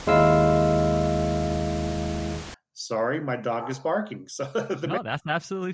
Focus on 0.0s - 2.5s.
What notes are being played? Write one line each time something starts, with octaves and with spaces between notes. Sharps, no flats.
D#2 G#3 E4 F5 E6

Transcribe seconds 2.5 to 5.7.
Sorry, my dog is barking. So no, that's absolutely